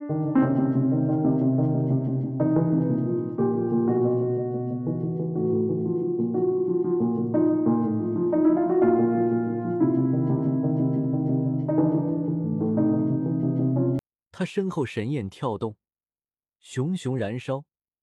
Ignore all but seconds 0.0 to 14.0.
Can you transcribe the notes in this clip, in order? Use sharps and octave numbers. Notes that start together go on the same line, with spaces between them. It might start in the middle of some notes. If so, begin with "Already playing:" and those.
Already playing: D4
D#3
D#3
C4
C3 C#4
C3
C3
D#3
D#3
C3
C3
D#3
C3
C3
C3
C3
E3 D#4
E3
C3
A#2
F3
F3
A#2 G4
F3
A#2
B2 F#4
B2
B2
B2
B2
B2
E3
E3
E3
A2 F#4
A2
E3
F3
F3
A#2
F3 F#4
F3
F3
F3
A#2
A#2
F3 D#4
F3
A#2
A2
F3
F3
F3 D#4
F3 E4
F4
F3 F#4
A#2 F4
A#2
F3
A#2
F3
F3
C3 E4
C3
D#3
C3
C3
D#3
C3
C3
D#3
C3
D#3
D#3
D#4
E3 D4
E3
E3
E3
A2
A2
C3 D#4
E3
C3
E3
C3
C3
F3 C#4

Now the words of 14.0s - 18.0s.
他身后神焰跳动，熊熊燃烧，